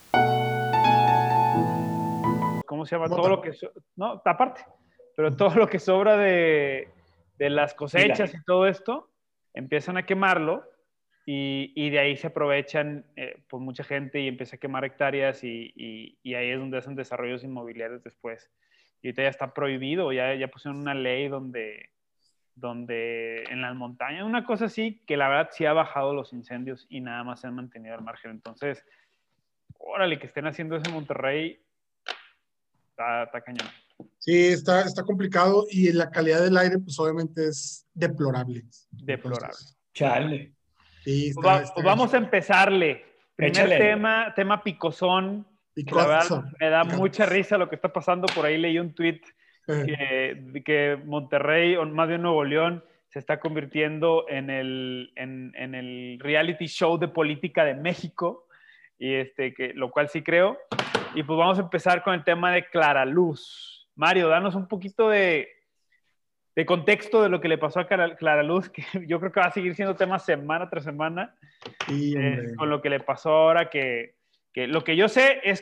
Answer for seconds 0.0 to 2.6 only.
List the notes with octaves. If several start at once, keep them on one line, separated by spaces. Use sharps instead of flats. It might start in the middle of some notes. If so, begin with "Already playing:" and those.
B2 A3 F#5
A5
B2 A3 G#5
A5
A5
A2 E3 B3
A2 E3 B3 B5
B5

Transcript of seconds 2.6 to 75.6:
¿cómo se llama? Todo lo que, no, aparte, pero todo lo que sobra de, de las cosechas y todo esto, empiezan a quemarlo y, y de ahí se aprovechan eh, pues mucha gente y empieza a quemar hectáreas y, y, y, ahí es donde hacen desarrollos inmobiliarios después. Y ahorita ya está prohibido, ya, ya pusieron una ley donde, donde en las montañas, una cosa así, que la verdad sí ha bajado los incendios y nada más se han mantenido al margen. Entonces, órale, que estén haciendo eso en Monterrey, está, está cañón. Sí, está, está complicado y la calidad del aire, pues obviamente es deplorable. Deplorable. Chale. Sí, pues, pues vamos a empezarle. Primer tema, tema picosón. me da mucha risa lo que está pasando. Por ahí leí un tweet que, que, Monterrey, o más bien Nuevo León, se está convirtiendo en el, en, en el reality show de política de México, y este, que, lo cual sí creo. Y pues vamos a empezar con el tema de Clara Luz. Mario, danos un poquito de, de contexto de lo que le pasó a Clara Luz, que yo creo que va a seguir siendo tema semana tras semana, eh, con lo que le pasó ahora, que, que, lo que yo sé es